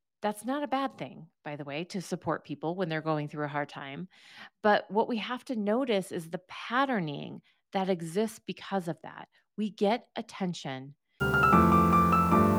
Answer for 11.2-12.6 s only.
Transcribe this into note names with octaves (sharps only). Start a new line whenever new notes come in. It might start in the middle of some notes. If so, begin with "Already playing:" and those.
Already playing: D2 C3 G3 F6
F6
E6
F2 E3 A3 D6
D6
D6
E6
G2 F3 A3 D6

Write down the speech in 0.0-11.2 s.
that's not a bad thing, by the way, to support people when they're going through a hard time. But what we have to notice is the patterning that exists because of that. We get attention